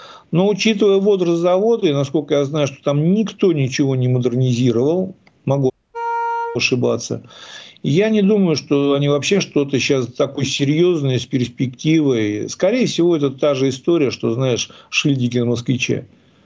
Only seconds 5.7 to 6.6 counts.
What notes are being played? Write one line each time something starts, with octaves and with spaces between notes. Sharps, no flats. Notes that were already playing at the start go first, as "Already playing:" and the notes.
A#4